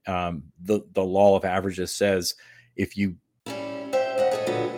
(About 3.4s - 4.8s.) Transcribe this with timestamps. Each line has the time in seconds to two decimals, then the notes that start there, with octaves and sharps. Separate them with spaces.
3.46 G3 C#4 E4
3.93 G4 C5 E5
4.18 D#2 D#5 F#5
4.31 G#4 A4 D#5
4.46 A#2 D3 F#3 B3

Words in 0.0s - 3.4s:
Um, the the law of averages says if you